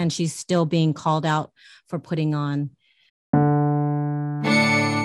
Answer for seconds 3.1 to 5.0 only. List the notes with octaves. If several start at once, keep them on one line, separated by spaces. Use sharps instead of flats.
D3
A2 D4 C#7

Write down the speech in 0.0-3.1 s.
And she's still being called out for putting on.